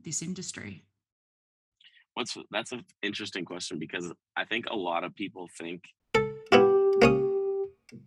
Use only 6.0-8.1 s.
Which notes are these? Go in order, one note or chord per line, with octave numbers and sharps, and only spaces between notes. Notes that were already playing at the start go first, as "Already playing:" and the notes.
A4
B3 E4 F4 G4
A#3 C#4 D#6